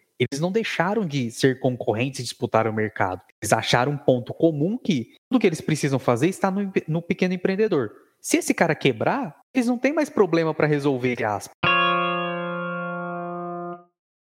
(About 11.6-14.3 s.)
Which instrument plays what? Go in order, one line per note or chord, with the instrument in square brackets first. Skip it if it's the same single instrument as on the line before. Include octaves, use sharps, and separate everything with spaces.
[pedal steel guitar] F3 C#5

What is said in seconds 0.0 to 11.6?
Eles não deixaram de ser concorrentes e disputar o mercado. Eles acharam um ponto comum que tudo que eles precisam fazer está no, no pequeno empreendedor. Se esse cara quebrar, eles não têm mais problema para resolver, aspas.